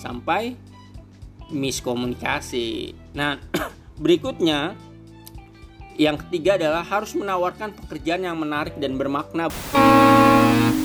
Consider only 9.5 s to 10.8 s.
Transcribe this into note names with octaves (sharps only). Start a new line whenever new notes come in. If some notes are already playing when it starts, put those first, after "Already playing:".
A#2 C4 C#4 D#4 A#4